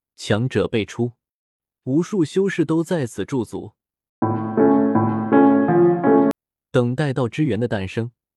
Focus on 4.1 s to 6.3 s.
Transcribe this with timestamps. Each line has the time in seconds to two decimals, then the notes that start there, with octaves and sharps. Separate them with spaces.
4.22 A2
4.57 A3 C#4
4.95 A2
5.32 A3 C#4
5.68 F3
6.04 A3 C#4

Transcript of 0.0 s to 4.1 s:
强者辈出，无数修士都在此驻足，